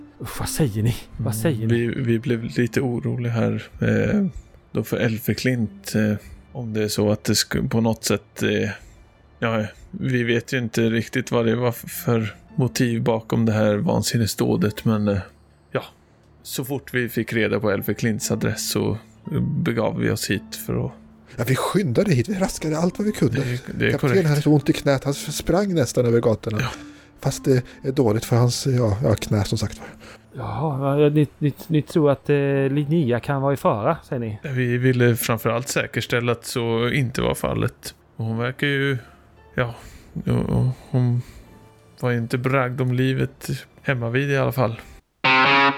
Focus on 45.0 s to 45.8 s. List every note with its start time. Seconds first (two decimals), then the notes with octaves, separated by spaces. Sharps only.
45.25 C3
45.46 C#3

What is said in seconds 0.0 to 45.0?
Usch, vad säger ni? Vad säger ni? Vi, vi blev lite oroliga här. Eh, då för Elfeklint. Eh, om det är så att det skulle på något sätt... Eh, ja, vi vet ju inte riktigt vad det var för- motiv bakom det här vansinnesdådet. Men eh, ja, så fort vi fick reda på Elfeklints adress så begav vi oss hit för att... Ja, vi skyndade hit. Vi raskade allt vad vi kunde. Det, det är Kaptenen korrekt. hade så ont i knät. Han sprang nästan över gatorna. Ja. Fast det är dåligt för hans ja, ja, knä som sagt var. Jaha, ja, ni, ni, ni tror att eh, Linnea kan vara i fara, säger ni? Vi ville framförallt säkerställa att så inte var fallet. Hon verkar ju... Ja, ja, hon var ju inte bragd om livet hemma vid i alla fall.